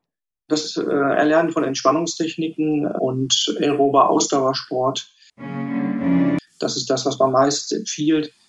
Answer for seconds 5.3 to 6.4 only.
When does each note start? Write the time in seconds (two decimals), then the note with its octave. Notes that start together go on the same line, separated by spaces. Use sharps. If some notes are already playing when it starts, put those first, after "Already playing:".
5.39 C#3 F#3 A#3 C#4
5.68 D3 G3 A#3
5.98 F2 C#3 E3 G#3 C#4 D4